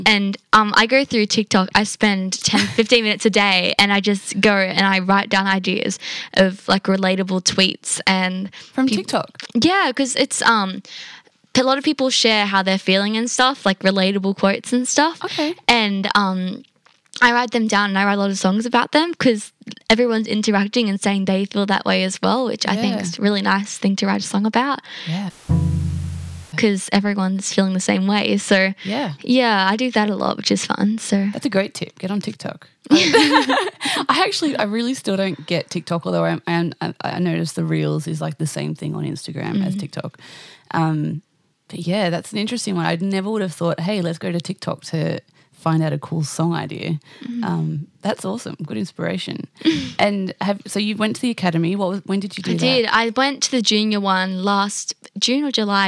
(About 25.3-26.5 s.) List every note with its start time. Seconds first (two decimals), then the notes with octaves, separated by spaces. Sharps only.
25.49 F2 C#3 E3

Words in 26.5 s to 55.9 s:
because everyone's feeling the same way. So, Yeah. yeah, I do that a lot, which is fun. So, That's a great tip. Get on TikTok. I actually, I really still don't get TikTok, although I, I, I noticed the Reels is like the same thing on Instagram as TikTok. Um, but yeah, that's an interesting one. I never would have thought, hey, let's go to TikTok to find out a cool song idea. Um, that's awesome. Good inspiration. and have so you went to the academy. What was, when did you do I that? did. I went to the junior one last June or July.